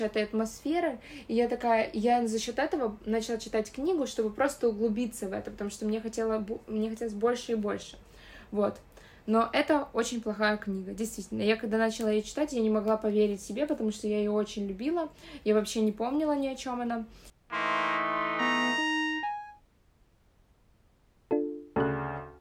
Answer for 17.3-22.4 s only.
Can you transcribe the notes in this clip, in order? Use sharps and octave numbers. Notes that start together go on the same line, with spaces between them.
E3 A3 A#3 D#4 C6
B3 A#5
D#4
G#5
D4 F4 A4
D2 C#3 A4 F#6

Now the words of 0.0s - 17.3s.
этой атмосферы. И я такая, я за счет этого начала читать книгу, чтобы просто углубиться в это, потому что мне, хотела, мне хотелось больше и больше. Вот. Но это очень плохая книга, действительно. Я когда начала ее читать, я не могла поверить себе, потому что я ее очень любила. Я вообще не помнила ни о чем она.